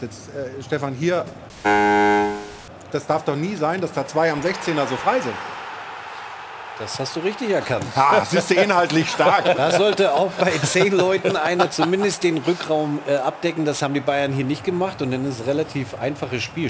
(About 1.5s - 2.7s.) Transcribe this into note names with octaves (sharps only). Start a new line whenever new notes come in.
G#2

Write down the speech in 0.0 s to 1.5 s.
Jetzt, äh, Stefan, hier,